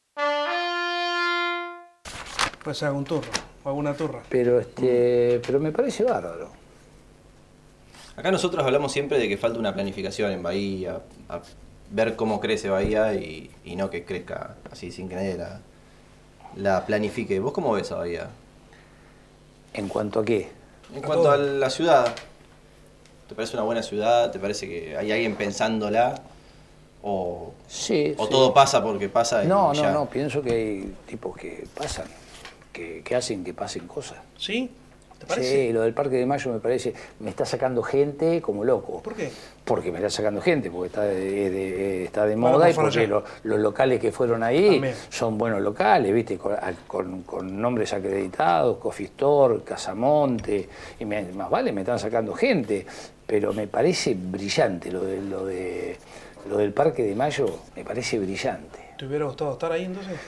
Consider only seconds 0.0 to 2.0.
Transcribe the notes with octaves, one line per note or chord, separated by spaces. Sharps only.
D4
F4